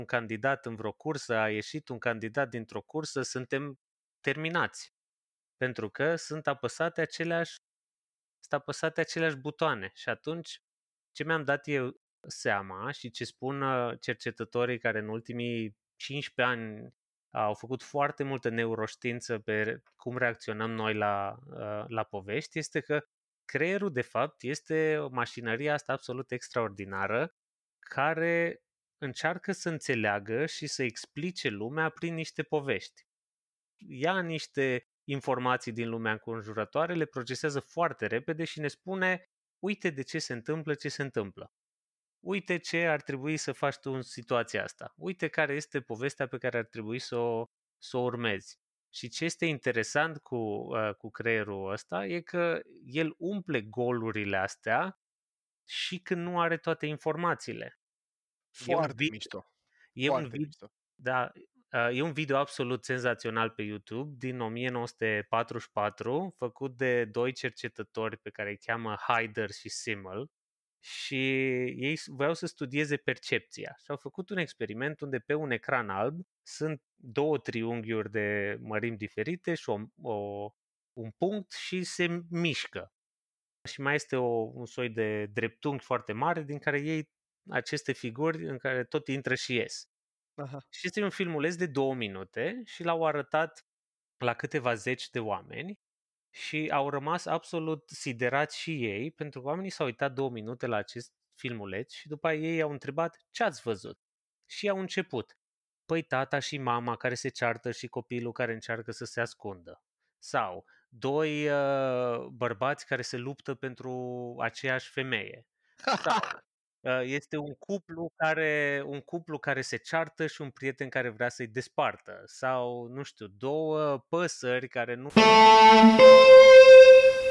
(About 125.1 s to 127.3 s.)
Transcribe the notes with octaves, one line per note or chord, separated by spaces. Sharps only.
A3
C5